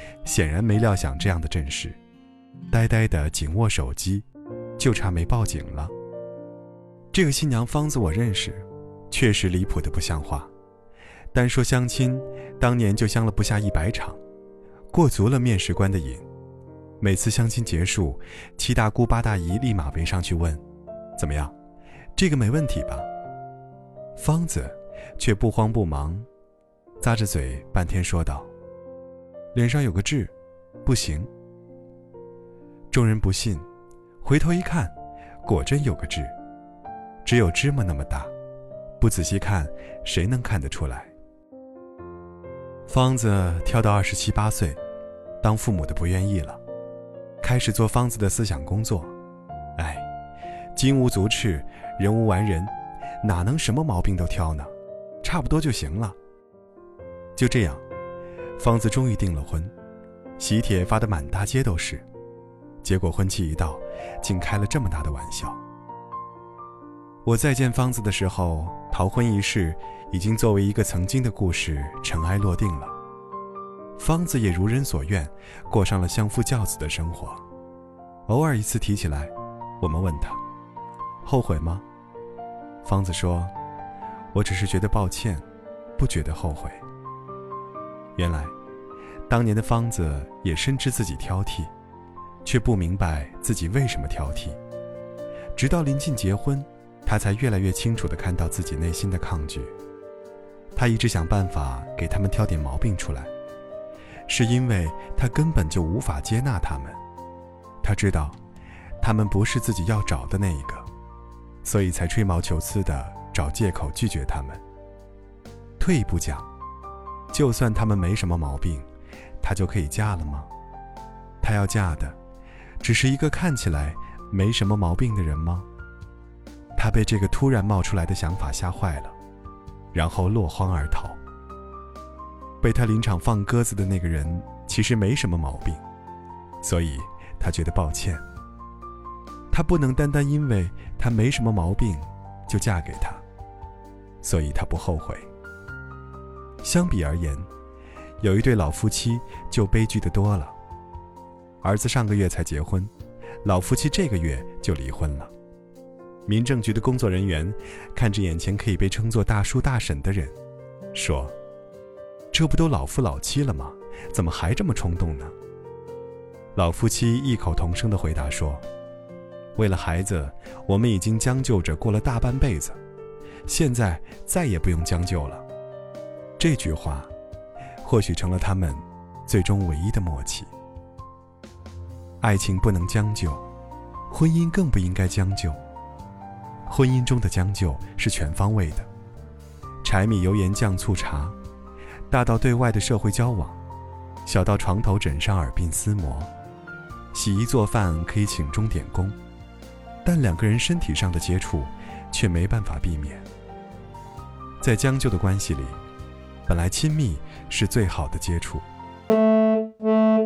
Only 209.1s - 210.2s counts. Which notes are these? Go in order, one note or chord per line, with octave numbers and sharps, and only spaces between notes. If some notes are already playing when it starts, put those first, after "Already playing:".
Already playing: A3
A3